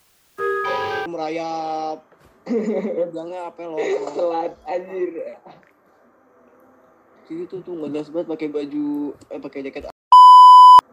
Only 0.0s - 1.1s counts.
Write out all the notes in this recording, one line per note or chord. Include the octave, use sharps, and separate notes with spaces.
G4 A#4 D#6 G#6
G#4 A4 C5 C#5 G5 B5
G6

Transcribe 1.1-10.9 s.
merayap. Bilangnya apel lorong. Telat anjir. Gitu tuh nggak jelas banget pakai baju eh pakai jaket.